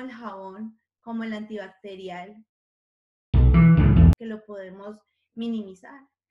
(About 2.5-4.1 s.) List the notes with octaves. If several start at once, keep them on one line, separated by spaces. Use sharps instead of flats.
B1
E3
C#2 A2 C#3
B1 E2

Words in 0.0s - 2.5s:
el jabón, como el antibacterial,